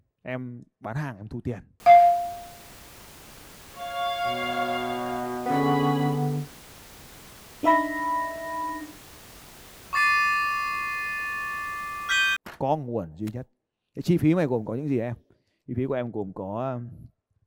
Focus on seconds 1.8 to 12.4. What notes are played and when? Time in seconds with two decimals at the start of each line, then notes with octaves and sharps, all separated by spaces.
1.86 F5
3.74 C#5 F5
4.26 B2
5.46 D3 B3 C#4 G#4 B5
7.63 D4 D#4 E5 B5 A#6
9.93 C#6 D6 A6 C7 D#7
12.09 F6 G6 B6 D#7 G7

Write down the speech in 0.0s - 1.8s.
em bán hàng em thu tiền,